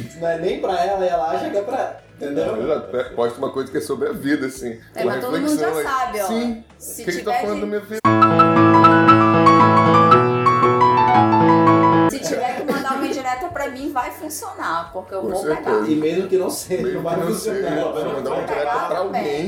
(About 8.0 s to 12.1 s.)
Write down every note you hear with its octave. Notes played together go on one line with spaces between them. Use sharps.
A2 C#6
E6
E3
E6
A2 D6
B5
E3 E6
F#6
A2 E6
D6
E3
C#6
A2 B5
C#6
E3
D6
B2 E6
C#6
B2 C#6
B5
A5
F#5
A2 G#5
A5
E3
B5
A2 C#6
B5
E3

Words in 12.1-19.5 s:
se tiver que mandar uma indireta pra mim, vai funcionar, porque eu Com vou certeza. pegar. E mesmo que não seja, Mesmo vai funcionar. você mandar uma direta pra alguém.